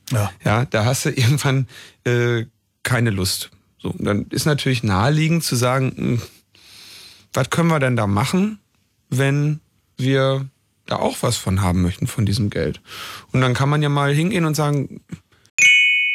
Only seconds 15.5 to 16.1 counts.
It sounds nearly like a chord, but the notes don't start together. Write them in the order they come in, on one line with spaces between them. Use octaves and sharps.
D#7 C#7 F#7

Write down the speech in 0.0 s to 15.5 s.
Ja. Ja, da hast du irgendwann äh, keine Lust. So, dann ist natürlich naheliegend zu sagen, mh, was können wir denn da machen, wenn wir da auch was von haben möchten von diesem Geld? Und dann kann man ja mal hingehen und sagen,